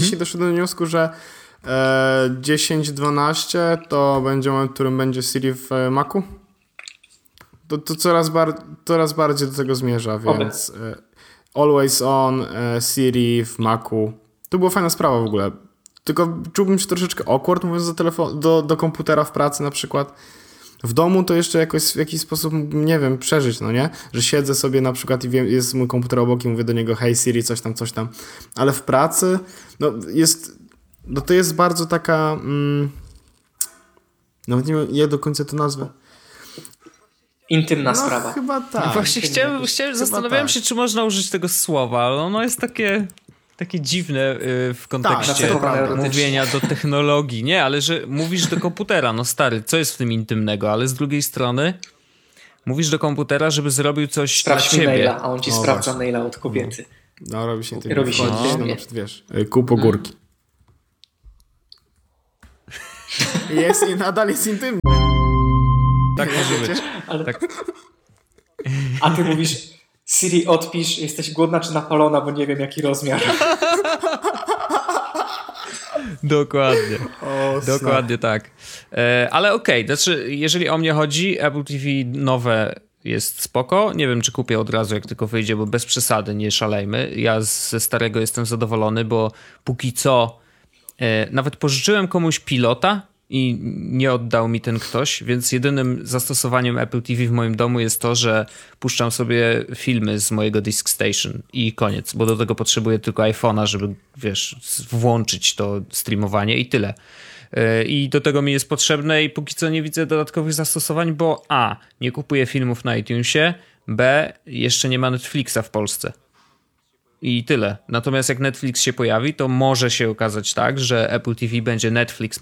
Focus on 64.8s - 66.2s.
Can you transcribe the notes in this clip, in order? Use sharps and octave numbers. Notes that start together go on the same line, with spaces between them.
A#1 C3 C6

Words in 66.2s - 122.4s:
Tak może być. Ale... Tak. A ty mówisz, Siri odpisz, jesteś głodna czy napalona, bo nie wiem jaki rozmiar. Dokładnie. O. Dokładnie tak. E, ale okej, znaczy, jeżeli o mnie chodzi, Apple TV nowe jest spoko. Nie wiem, czy kupię od razu, jak tylko wyjdzie, bo bez przesady, nie szalejmy. Ja ze starego jestem zadowolony, bo póki co e, nawet pożyczyłem komuś pilota i nie oddał mi ten ktoś, więc jedynym zastosowaniem Apple TV w moim domu jest to, że puszczam sobie filmy z mojego Disk Station i koniec, bo do tego potrzebuję tylko iPhone'a, żeby, wiesz, włączyć to streamowanie i tyle. Yy, I do tego mi jest potrzebne i póki co nie widzę dodatkowych zastosowań, bo A. Nie kupuję filmów na iTunesie, B. Jeszcze nie ma Netflixa w Polsce. I tyle. Natomiast jak Netflix się pojawi, to może się okazać tak, że Apple TV będzie Netflix